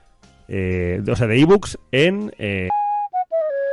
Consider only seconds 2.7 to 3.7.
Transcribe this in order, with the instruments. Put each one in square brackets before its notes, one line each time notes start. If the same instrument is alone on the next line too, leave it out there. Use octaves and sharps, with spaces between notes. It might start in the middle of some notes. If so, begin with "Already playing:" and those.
Already playing: [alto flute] G#5
F#5
E5
D#5
C#5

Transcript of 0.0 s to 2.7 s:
o sea, de ebooks en